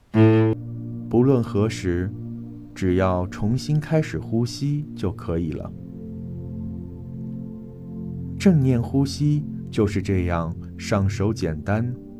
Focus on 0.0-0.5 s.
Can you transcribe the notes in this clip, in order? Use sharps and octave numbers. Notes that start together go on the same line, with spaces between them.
A2